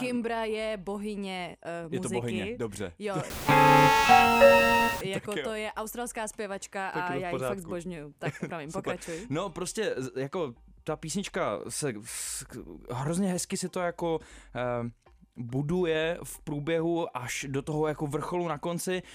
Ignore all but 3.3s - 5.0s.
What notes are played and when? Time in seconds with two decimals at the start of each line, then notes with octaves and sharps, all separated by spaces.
3.49 D3 C4 C#4 G#4 A4
4.09 A#3 F#5 G5 E6
4.41 C#5 A#5